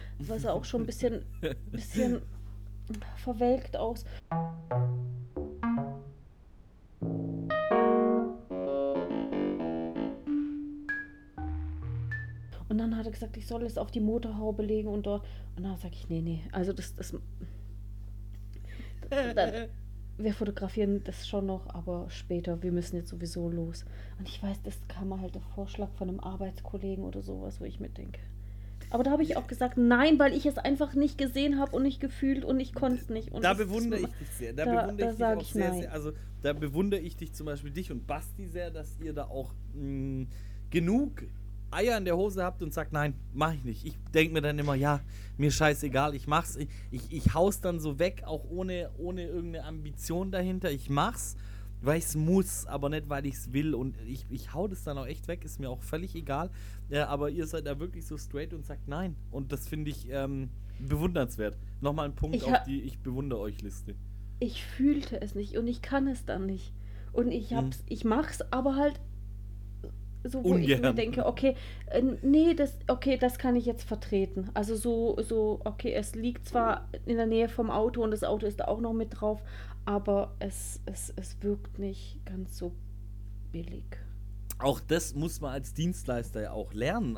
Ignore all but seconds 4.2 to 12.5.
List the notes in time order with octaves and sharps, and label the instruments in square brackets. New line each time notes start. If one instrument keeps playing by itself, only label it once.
[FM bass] E3
B2
D2
A#3
C#3
[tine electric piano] A1
D#5
G#3 A#3 F#4
[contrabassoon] F#2
C#3
F2
A1
G1
E2
A1
[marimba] D4
G#6
D#2
A#2
A6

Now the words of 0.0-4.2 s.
war es auch schon ein bisschen, bisschen verwelkt aus.